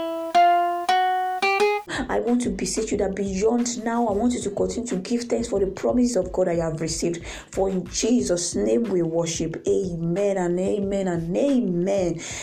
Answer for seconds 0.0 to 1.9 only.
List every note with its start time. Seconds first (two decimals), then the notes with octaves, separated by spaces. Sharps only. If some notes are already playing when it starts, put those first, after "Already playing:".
Already playing: E4
0.35 F4
0.89 F#4
1.42 G4
1.60 G#4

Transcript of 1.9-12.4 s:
I want to beseech you that beyond now, I want you to continue to give thanks for the promises of God I have received. For in Jesus' name we worship. Amen and amen and amen.